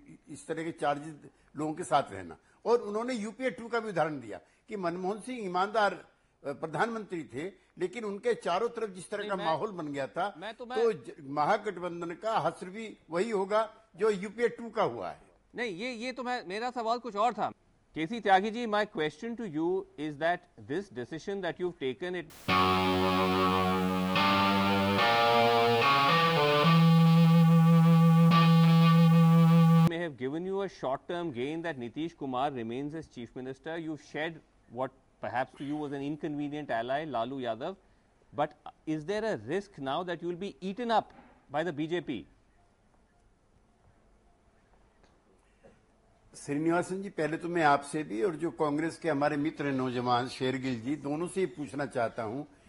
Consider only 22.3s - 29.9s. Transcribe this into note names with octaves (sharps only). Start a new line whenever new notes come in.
F#2
G2
A#2
C#3
E3
D3
E3
E3